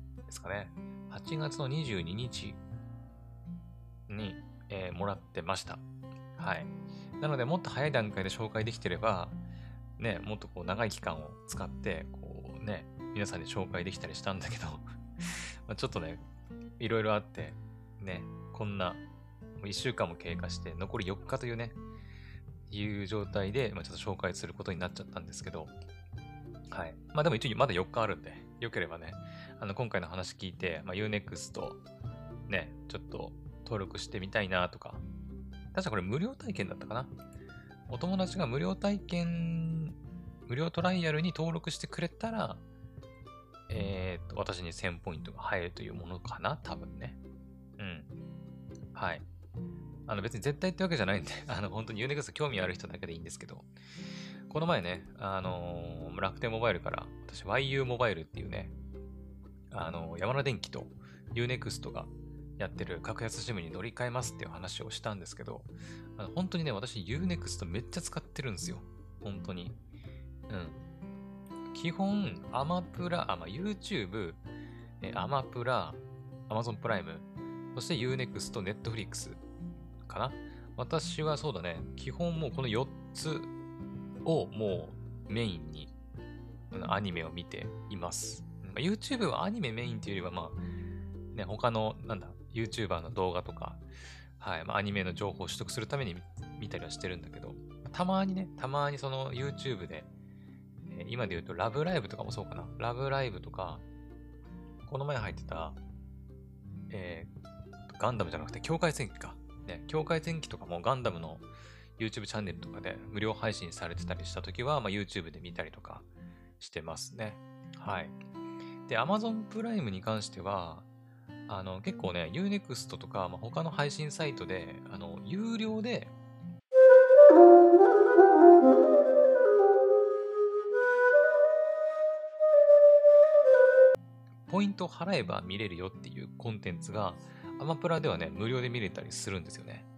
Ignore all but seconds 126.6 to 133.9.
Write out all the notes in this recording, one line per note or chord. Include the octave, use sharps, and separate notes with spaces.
C5
B4
C5
C5
D5
D#4
F4
F4
G4
B4
G#4
B4
F4
G4
D#4
F4
C4
G#4
D#5
D5
C5
D5
C5
B4
G#4
G4
C5
G#4
B4
D5
D#5
D5
D#5
D#5
D5
D5
D5
D5
D#5
D5
C5
B4
C5